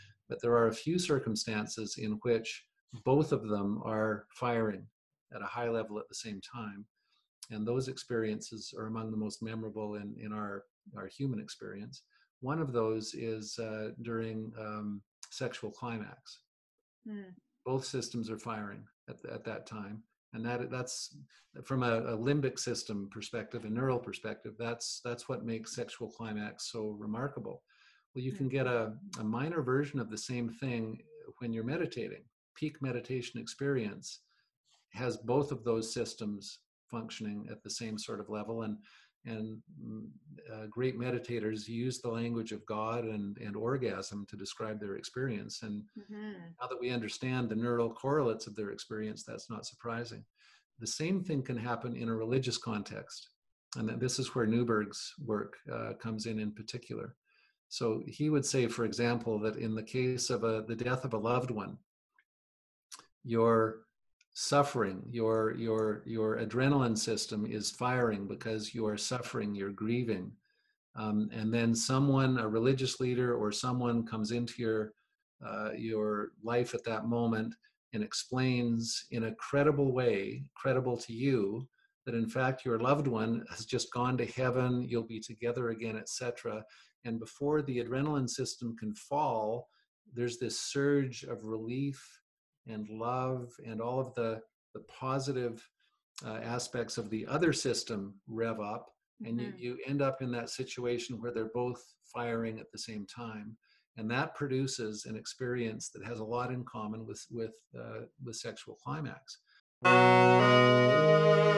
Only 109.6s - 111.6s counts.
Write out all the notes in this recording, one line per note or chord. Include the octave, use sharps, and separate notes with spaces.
B2 F#3
G#3
D#3